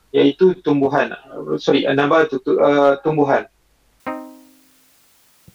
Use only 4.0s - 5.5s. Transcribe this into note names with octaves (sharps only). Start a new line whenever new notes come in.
C4 D#4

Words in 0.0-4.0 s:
iaitu tumbuhan sorry an-nabatu uh, tumbuhan.